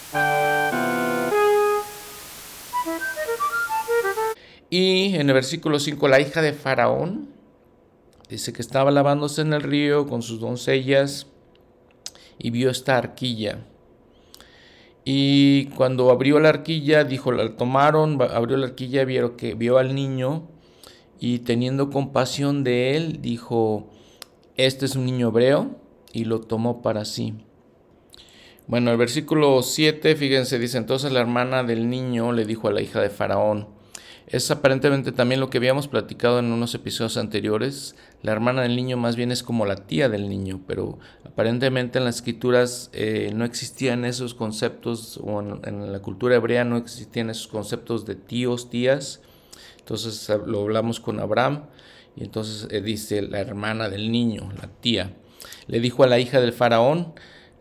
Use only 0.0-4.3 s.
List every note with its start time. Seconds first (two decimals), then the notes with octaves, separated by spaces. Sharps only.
0.14 D3 G5
0.71 C3 E3 B3 F4
1.31 G#4
2.73 B5
2.85 E4
3.00 G6
3.15 D#5
3.27 A#4
3.39 D6
3.51 F6
3.69 A5
3.88 A#4
4.03 G4
4.16 A4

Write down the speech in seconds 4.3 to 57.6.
Y en el versículo 5, la hija de Faraón, dice que estaba lavándose en el río con sus doncellas y vio esta arquilla. Y cuando abrió la arquilla, dijo, la tomaron, abrió la arquilla, vieron que vio al niño y teniendo compasión de él, dijo, este es un niño hebreo y lo tomó para sí. Bueno, el versículo 7, fíjense, dice, entonces la hermana del niño le dijo a la hija de Faraón, es aparentemente también lo que habíamos platicado en unos episodios anteriores, la hermana del niño más bien es como la tía del niño, pero aparentemente en las escrituras eh, no existían esos conceptos, o en, la cultura hebrea no existían esos conceptos de tíos, tías, entonces lo hablamos con Abraham, y entonces eh, dice la hermana del niño, la tía, le dijo a la hija del faraón,